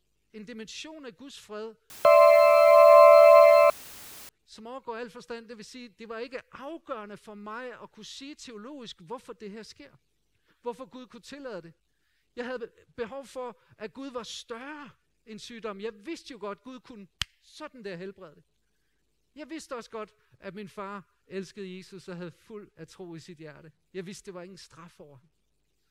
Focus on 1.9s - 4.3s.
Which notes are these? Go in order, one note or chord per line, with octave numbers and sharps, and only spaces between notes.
D5 E5 C6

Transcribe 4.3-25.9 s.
som overgår al forstand. Det vil sige, det var ikke afgørende for mig at kunne sige teologisk, hvorfor det her sker. Hvorfor Gud kunne tillade det. Jeg havde behov for, at Gud var større end sygdom. Jeg vidste jo godt, at Gud kunne sådan der helbrede det. Jeg vidste også godt, at min far elskede Jesus og havde fuld af tro i sit hjerte. Jeg vidste, det var ingen straf over ham.